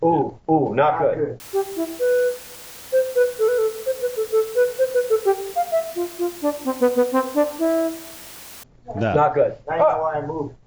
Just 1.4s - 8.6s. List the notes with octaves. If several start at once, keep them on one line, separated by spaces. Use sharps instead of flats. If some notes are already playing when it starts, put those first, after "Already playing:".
G4
E4
B4
C5
B4
A4
B4
A4
C5
B4
A4
A4
B4
C5
B4
A4
G4
F5
E5
F4
F4
D4
C4
B3
B3
C4
D4
E4